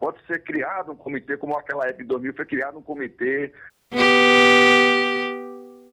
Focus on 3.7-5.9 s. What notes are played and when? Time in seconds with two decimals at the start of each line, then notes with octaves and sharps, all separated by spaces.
3.93 B3 G4